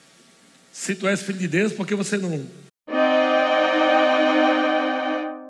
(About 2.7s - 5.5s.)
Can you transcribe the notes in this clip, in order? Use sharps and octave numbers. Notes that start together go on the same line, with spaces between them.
C4 D#4 D5 D#5 F#5 G5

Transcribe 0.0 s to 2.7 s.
Se tu és filho de Deus, por que você não,